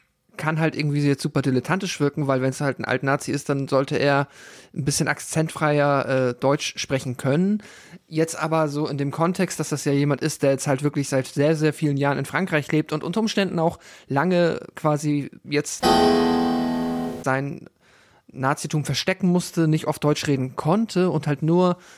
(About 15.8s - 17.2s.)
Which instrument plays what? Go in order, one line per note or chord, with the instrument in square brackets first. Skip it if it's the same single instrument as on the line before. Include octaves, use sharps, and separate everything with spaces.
[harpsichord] E2 F3 G#3 A3 G5 D#6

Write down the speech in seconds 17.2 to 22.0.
sein Nazitum verstecken musste, nicht auf Deutsch reden konnte und halt nur,